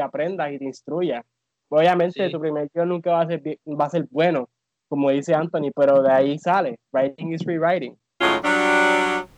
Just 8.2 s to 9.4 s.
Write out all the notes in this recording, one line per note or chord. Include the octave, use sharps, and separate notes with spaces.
A2 D#3 F#3 G#3 C#4 F4
F#3 G3 D4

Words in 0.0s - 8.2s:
aprendas y te instruyas. Obviamente tu primer guion nunca va a, ser, va a ser bueno, como dice Anthony, pero de ahí sale. Writing is rewriting.